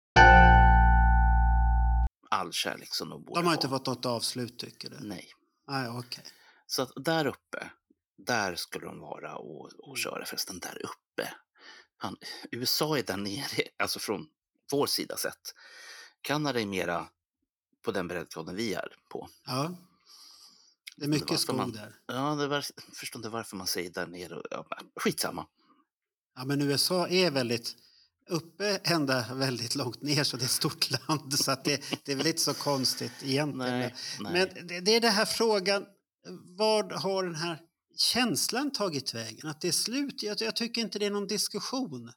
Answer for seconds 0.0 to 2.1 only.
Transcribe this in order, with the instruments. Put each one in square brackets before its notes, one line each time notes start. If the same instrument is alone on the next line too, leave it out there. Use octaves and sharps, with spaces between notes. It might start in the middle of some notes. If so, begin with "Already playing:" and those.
[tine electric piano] A#1 F#5 G5 A5 F#6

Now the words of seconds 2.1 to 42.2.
all kärlek som de borde de har inte ha. fått något avslut tycker du? Nej. Nej, okej. Så att där uppe, där skulle de vara och, Mm. och köra förresten där uppe. Han, USA är där nere, alltså från vår sida sett. Kanada är mera på den breddgraden vi är på. Ja. Det är mycket skog man- där. Ja, det var, jag förstår inte varför man säger där nere. Ja, skitsamma. Ja, men USA är väldigt uppe ända väldigt långt ner så det är ett stort land så att det, det är väl inte så konstigt egentligen. Nej, nej. Men det, det är den här frågan, vad har den här känslan tagit vägen? Att det är slut? Jag, jag tycker inte det är någon diskussion.